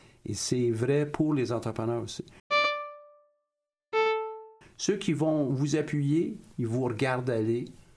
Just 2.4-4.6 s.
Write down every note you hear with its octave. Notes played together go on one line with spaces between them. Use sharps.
D5
A4